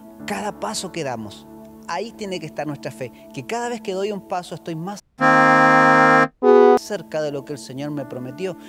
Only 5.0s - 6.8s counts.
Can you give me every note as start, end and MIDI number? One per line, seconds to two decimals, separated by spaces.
5.20 6.23 51
5.20 6.23 58
5.20 6.23 60
6.43 6.75 59
6.43 6.75 66
6.43 6.75 68